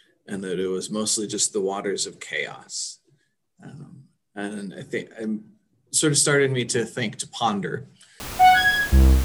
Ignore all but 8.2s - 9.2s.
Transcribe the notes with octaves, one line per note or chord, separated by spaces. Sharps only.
F#5
G#6
C2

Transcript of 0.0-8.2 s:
and that it was mostly just the waters of chaos. Um, and I think I'm sort of started me to think to ponder